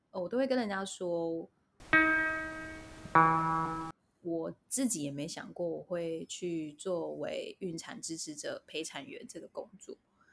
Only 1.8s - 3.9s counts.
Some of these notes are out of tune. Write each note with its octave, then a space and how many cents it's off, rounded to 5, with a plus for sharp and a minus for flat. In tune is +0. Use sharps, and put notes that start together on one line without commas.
D#4 +30
E3 -30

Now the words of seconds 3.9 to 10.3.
我自己也没想过我会去作为孕产支持者陪产员这个工作。